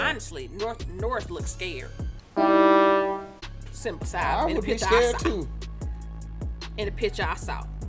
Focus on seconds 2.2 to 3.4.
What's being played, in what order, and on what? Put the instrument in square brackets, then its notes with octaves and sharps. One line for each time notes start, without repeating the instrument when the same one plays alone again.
[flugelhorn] G3 [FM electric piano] D#4 E4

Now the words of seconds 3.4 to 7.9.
Simple side. I in the would be scared too. in the picture I saw.